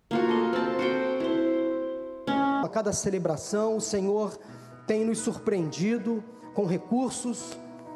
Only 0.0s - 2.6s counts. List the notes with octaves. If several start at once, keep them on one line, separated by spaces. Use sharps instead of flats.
A#3 F4 F#4
A4 D#5
C4 A5
F#4 C5 G5
E4 C5
C#4 D#5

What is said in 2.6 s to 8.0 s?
a cada celebração, o Senhor tem nos surpreendido com recursos,